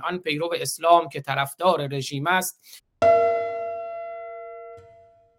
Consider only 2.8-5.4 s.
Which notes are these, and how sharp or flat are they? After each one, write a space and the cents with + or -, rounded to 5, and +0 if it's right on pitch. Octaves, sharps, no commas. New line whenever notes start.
A#4 +0 E5 +40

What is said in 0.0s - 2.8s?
آن پیرو اسلام که طرفدار رژیم است.